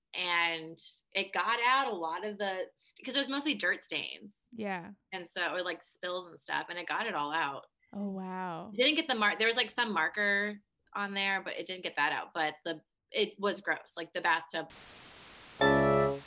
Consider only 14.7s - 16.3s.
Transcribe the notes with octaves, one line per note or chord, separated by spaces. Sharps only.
C#2 C#3 D5 E5 A5